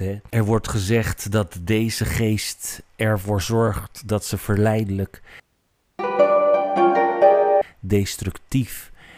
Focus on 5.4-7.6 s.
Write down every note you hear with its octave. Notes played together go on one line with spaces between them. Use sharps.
G4 B4
D4 D5
G5
C#4 F4 C#5 G5
D4 A#4
G4 G#4 D5 G5